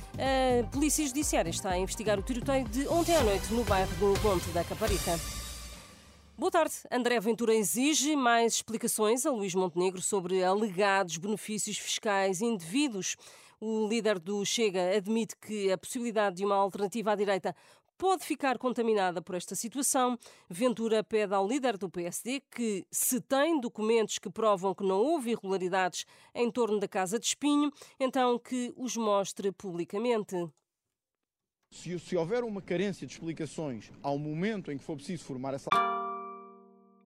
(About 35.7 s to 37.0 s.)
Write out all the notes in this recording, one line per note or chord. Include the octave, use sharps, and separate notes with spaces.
G3 A#3 D5 D6